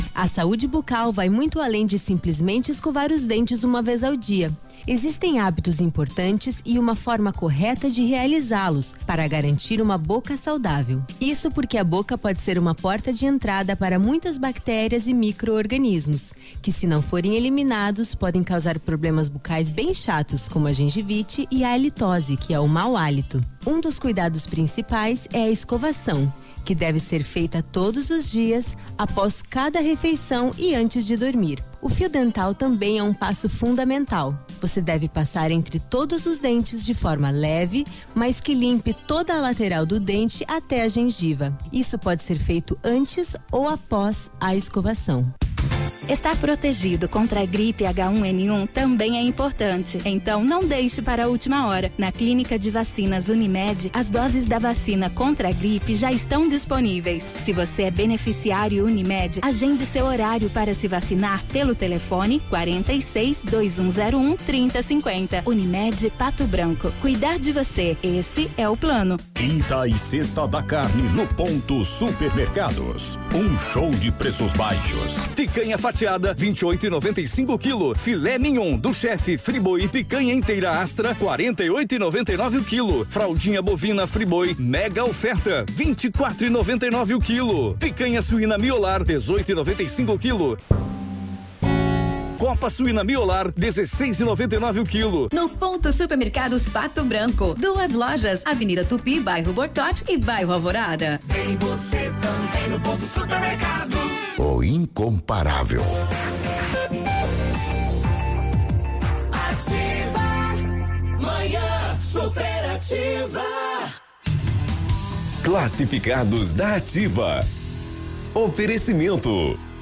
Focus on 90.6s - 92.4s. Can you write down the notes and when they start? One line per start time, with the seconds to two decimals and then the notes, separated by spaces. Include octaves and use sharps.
90.70 F#2 G3 C4
91.62 D1 A1 C#4 F#4